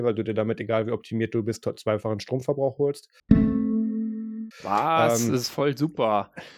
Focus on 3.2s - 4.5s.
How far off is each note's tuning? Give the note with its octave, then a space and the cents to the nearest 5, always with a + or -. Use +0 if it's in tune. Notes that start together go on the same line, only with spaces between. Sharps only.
A3 +0 C4 +10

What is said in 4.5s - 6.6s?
Was? Ähm, das ist voll super.